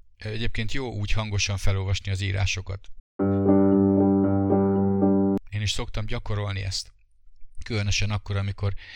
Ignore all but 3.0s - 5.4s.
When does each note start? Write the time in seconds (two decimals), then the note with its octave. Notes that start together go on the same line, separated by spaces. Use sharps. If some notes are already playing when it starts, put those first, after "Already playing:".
3.19 G2
3.46 G3 D4
3.72 G2
3.97 G3 D4
4.24 G2
4.50 G3 D4
4.76 G2
5.02 G3 D4